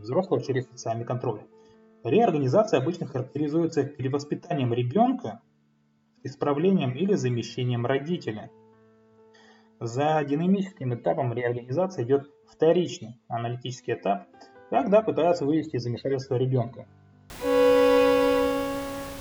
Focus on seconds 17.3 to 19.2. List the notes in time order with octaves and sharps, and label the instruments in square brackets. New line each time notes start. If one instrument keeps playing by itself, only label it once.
[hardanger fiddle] C#4 [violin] B4